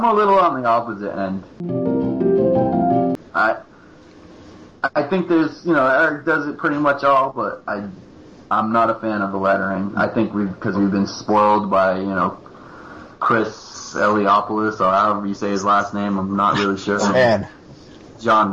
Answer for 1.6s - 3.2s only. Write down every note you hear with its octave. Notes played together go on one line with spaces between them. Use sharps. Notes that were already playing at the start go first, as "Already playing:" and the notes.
Already playing: F3
C3 D5
C2 A#4
C2
F3 G4
C2 C5
C2 G5
F3 F5
C3 D5